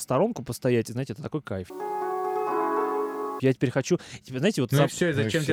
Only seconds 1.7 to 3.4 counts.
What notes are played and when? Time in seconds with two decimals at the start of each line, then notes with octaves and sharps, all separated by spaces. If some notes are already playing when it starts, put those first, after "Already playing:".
Already playing: F#3 D4
1.80 G#4
2.01 F#4
2.24 G#4
2.36 G#4
2.46 G#3 C#4 E4 F#4
2.76 G#4 A4
3.14 G#4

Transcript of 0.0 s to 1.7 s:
сторонку, постоять, и знаете, это такой кайф.